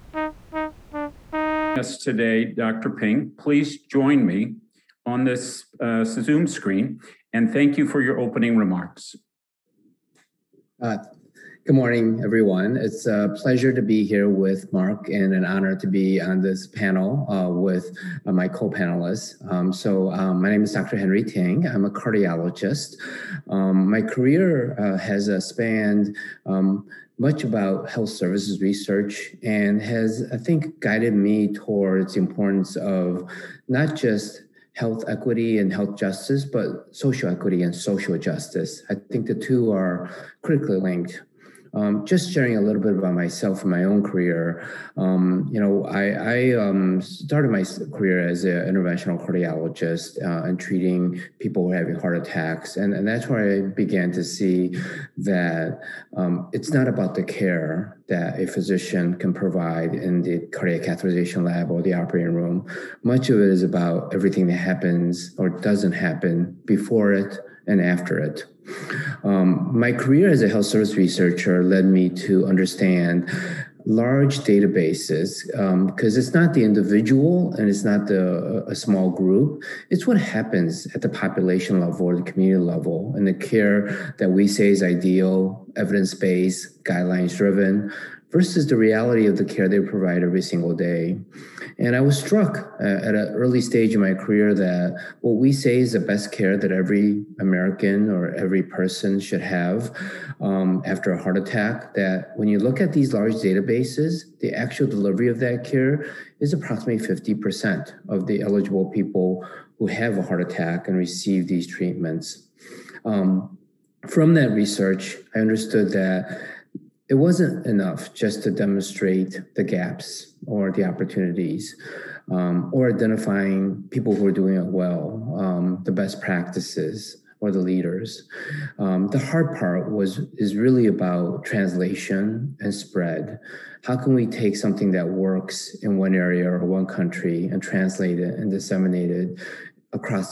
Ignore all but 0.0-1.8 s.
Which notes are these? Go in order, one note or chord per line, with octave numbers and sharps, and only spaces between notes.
D#4
D#4
D4
D#4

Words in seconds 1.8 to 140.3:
us today, Dr. Ting. Please join me on this uh, Zoom screen and thank you for your opening remarks. Uh, good morning, everyone. It's a pleasure to be here with Mark and an honor to be on this panel uh, with uh, my co-panelists. Um, so um, my name is Dr. Henry Ting. I'm a cardiologist. Um, my career uh, has uh, spanned um, much about health services research and has, I think, guided me towards the importance of not just health equity and health justice, but social equity and social justice. I think the two are critically linked. Um, just sharing a little bit about myself and my own career. Um, you know, I, I um, started my career as an interventional cardiologist uh, and treating people who are having heart attacks, and, and that's where I began to see that um, it's not about the care that a physician can provide in the cardiac catheterization lab or the operating room. Much of it is about everything that happens or doesn't happen before it and after it. Um, my career as a health service researcher led me to understand large databases because um, it's not the individual and it's not the a small group it's what happens at the population level or the community level and the care that we say is ideal evidence-based guidelines driven versus the reality of the care they provide every single day. And I was struck uh, at an early stage in my career that what we say is the best care that every American or every person should have um, after a heart attack, that when you look at these large databases, the actual delivery of that care is approximately 50% of the eligible people who have a heart attack and receive these treatments. Um, from that research, I understood that it wasn't enough just to demonstrate the gaps or the opportunities um, or identifying people who are doing it well, um, the best practices or the leaders. Um, the hard part was is really about translation and spread. How can we take something that works in one area or one country and translate it and disseminate it across